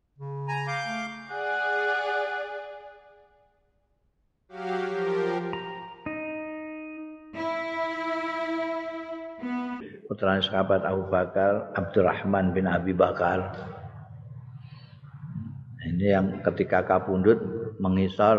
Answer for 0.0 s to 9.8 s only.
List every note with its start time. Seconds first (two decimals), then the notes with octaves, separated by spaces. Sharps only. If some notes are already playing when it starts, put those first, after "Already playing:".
0.18 C#3
0.48 G#5 A#5
0.67 F5 D6 G6
0.85 A3
1.30 G#4 D5 F#5
4.49 F#3 F#4 G4 F5
4.88 F3 G4 A#4
5.53 A#5
6.06 D#4
7.36 E4
9.40 B3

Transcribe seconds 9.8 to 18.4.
putrane sahabat Abu Bakar Abdurrahman bin Abi Bakar. Ini yang ketika kapundut mengisar